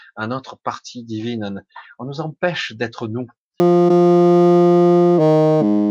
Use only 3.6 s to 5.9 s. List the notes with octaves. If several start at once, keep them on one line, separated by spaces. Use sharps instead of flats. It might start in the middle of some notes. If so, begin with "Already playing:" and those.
Already playing: F3
F3
D#3
G#2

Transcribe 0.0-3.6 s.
à notre partie divine. On nous empêche d'être nous.